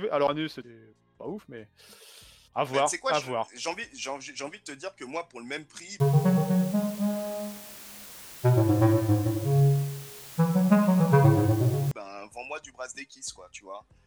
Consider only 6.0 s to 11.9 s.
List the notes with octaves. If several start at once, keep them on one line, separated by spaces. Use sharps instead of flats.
C#3
D#3
F#3
D#3
F#3
G#3
G#3
B2
A2
G#2
A2
A2
G#2
A2
C#3
E3
F#3
G#3
F#3
E3
C#3
A2
G#2
A2
B2
C#3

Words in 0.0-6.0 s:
Alors, nous, c'était pas ouf, mais À voir, quoi, à je- voir. j'ai envie, j'ai envie, j'ai envie de te dire que moi, pour le même prix,